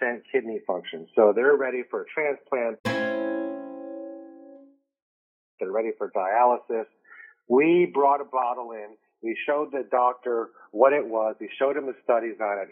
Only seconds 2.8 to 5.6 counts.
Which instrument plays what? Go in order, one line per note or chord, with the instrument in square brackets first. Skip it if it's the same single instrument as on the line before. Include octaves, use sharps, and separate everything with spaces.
[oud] C4 C#4 E4